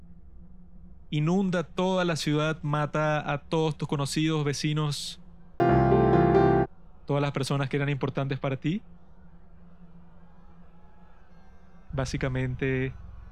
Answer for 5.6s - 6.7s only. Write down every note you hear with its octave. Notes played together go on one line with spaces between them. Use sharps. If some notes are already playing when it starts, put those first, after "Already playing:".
Already playing: C3 E3 A3 F4 G4
C2
A3 G4
E3 F4
C3 G4